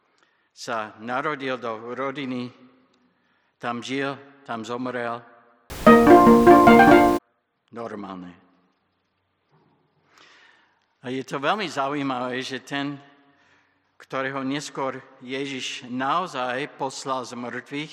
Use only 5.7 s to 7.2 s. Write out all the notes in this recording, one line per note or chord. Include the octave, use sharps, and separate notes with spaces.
A#3 D#5
D4 F4
A#3
D4 F4
A#3 F5
G5
D4 F4 F5